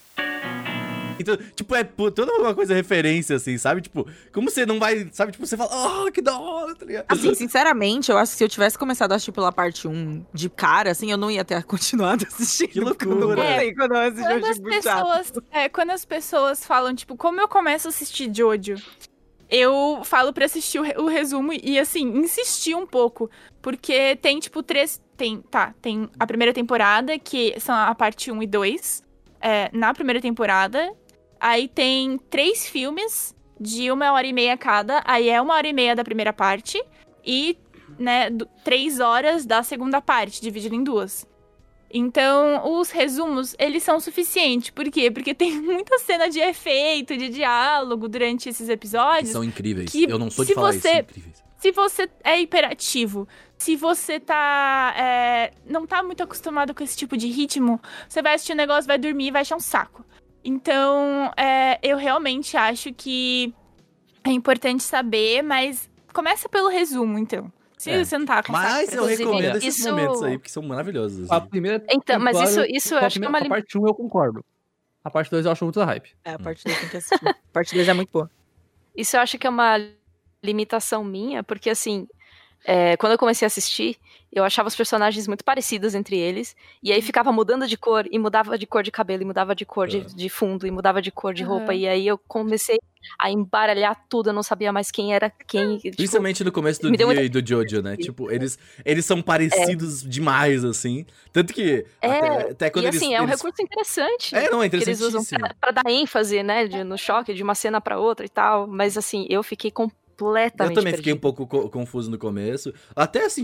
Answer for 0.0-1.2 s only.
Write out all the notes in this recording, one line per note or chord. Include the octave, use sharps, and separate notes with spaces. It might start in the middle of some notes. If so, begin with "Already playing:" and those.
D4 F#4 C#5 D5
B2 F3 C#4
B1 A#2 D#3 D4 E4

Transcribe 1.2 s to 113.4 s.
Então, tipo, é pô, toda uma coisa referência, assim, sabe? Tipo, como você não vai, sabe? Tipo, você fala, oh, que da hora, tá ligado? Assim, sinceramente, eu acho que se eu tivesse começado a assistir pela parte 1 de cara, assim, eu não ia ter continuado assistindo. Que loucura. quando eu assisti, eu Quando as, pessoas, é, quando as pessoas falam, tipo, como eu começo a assistir Jojo? Eu falo pra assistir o, o resumo e, assim, insistir um pouco. Porque tem, tipo, três. Tem, tá, tem a primeira temporada, que são a parte 1 e 2. é, na primeira temporada. Aí tem três filmes de uma hora e meia cada. Aí é uma hora e meia da primeira parte. E, né, três horas da segunda parte, dividido em duas. Então, os resumos, eles são suficientes. Por quê? Porque tem muita cena de efeito, de diálogo durante esses episódios. São incríveis. que eu não sou de falar você- isso, incríveis. Se você é hiperativo, se você tá. é, não tá muito acostumado com esse tipo de ritmo, você vai assistir o negócio, vai dormir e vai achar um saco. Então, é, eu realmente acho que é importante saber, mas começa pelo resumo, então. Se É. você não tá com Mas eu recomendo esses isso- momentos aí, porque são maravilhosos. A primeira Então, mas isso, isso eu a acho que é uma a parte 1 eu concordo. A parte 2 eu acho muito hype. É, a parte 2 tem que assistir. a parte 2 é muito boa. Isso eu acho que é uma limitação minha, porque assim, é, quando eu comecei a assistir, eu achava os personagens muito parecidos entre eles, e aí ficava mudando de cor, e mudava de cor de cabelo, e mudava de cor de, Uhum. de fundo, e mudava de cor de Uhum. roupa, e aí eu comecei a embaralhar tudo, eu não sabia mais quem era quem. tipo, Principalmente no começo do dia muita- e do Jojo, né? Tipo, eles, eles são parecidos demais, assim. Tanto que. É, até, até quando e eles. assim, é um eles- recurso interessante. É, não, é que eles usam pra, pra dar ênfase, né, de- no choque de uma cena pra outra e tal, mas assim, eu fiquei completamente Eu também fiquei um pouco co- confuso no começo. Até assim,